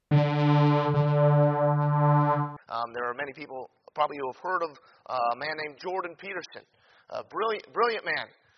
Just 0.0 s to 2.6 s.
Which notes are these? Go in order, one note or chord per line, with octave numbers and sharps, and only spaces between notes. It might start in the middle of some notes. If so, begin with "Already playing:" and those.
D3
D3